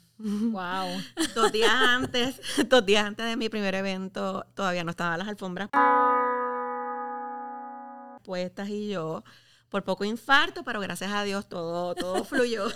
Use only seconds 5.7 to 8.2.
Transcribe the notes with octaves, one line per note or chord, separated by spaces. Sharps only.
B3 C#4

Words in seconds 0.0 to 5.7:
Wow. Dos días antes, dos días antes de mi primer evento, todavía no estaban las alfombras